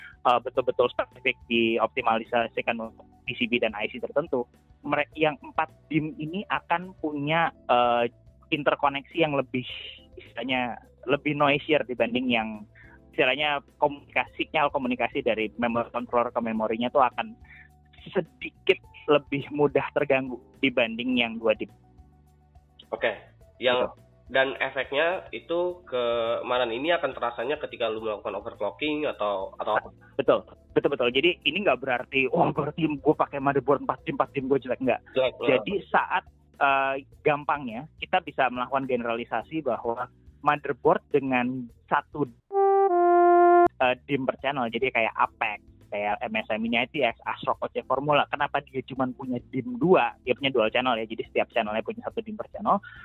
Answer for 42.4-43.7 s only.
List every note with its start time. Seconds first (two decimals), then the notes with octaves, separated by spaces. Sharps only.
42.53 G4
42.90 F4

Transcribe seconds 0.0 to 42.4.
eh, betul-betul spesifik dioptimalisasikan untuk PCB dan IC tertentu. Mereka yang empat dim ini akan punya eh, interkoneksi yang lebih istilahnya lebih noisier dibanding yang istilahnya komunikasi sinyal komunikasi dari memory controller ke memorinya tuh akan sedikit lebih mudah terganggu dibanding yang dua dim. oke yang dan efeknya itu ke mana ini akan terasanya ketika lu melakukan overclocking atau atau? Betul, betul betul. Jadi ini nggak berarti, oh berarti gue pakai motherboard 4 dim 4 dim gue jelek nggak. Jelek, Jadi saat eh, gampangnya kita bisa melakukan generalisasi bahwa motherboard dengan satu